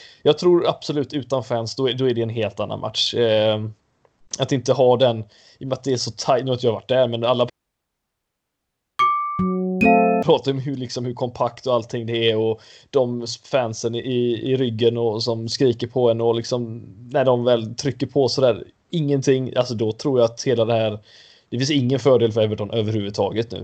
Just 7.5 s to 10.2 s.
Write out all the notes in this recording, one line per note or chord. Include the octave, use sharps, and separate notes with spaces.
D6 C#7
F#3
A3 C4 A4 F5 D#7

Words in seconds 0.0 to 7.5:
jag tror absolut utan fans, då är, då är det en helt annan match. Eh, att inte ha den i och med att det är så tajt, nu har jag varit där, men alla